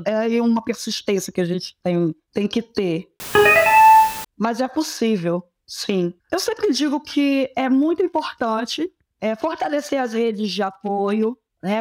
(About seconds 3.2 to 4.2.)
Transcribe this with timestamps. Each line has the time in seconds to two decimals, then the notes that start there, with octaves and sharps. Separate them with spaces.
3.35 G#4
3.45 D#5
3.56 E5
3.66 A5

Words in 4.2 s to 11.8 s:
Mas é possível, sim. Eu sempre digo que é muito importante é, fortalecer as redes de apoio, né?